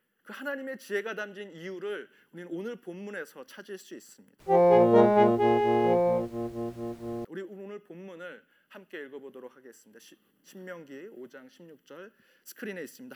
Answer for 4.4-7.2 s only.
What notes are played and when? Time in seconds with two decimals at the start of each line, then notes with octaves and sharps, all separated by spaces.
4.49 F3 G4
4.71 A#2 G#4
4.93 G#3 A#4
5.15 A#2 G#4
5.39 A#2 G#4
5.61 A#2
5.84 F3
6.05 A#2
6.28 A#2
6.50 A#2
6.72 A#2
6.95 A#2